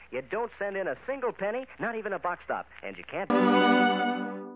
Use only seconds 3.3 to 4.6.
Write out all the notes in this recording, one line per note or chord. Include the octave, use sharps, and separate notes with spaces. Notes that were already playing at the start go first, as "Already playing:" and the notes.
Already playing: G3 B3 D4
F#5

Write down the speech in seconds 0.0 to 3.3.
You don't send in a single penny, not even a box stop, and you can't